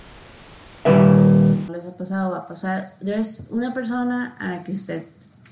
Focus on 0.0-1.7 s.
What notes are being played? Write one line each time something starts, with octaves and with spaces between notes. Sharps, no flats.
A#2 D#3 G3 B4 E5